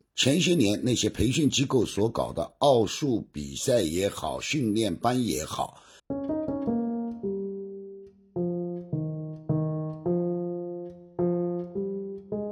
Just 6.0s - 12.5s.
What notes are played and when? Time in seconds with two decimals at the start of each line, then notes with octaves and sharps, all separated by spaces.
6.10 C#4
6.29 D#4
6.48 C#4
6.67 A#3
7.23 G3
8.36 F3
8.92 D#3
9.49 D#3
10.06 F3
11.19 F3
11.75 G3
12.32 G#3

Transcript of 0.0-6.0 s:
前些年那些培训机构所搞的奥数比赛也好，训练班也好，